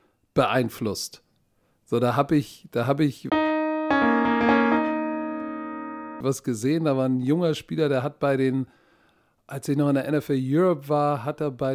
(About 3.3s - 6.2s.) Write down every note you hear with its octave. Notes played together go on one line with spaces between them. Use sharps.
D#4
C#4
A#3
A#3
A#3
C#4
D#4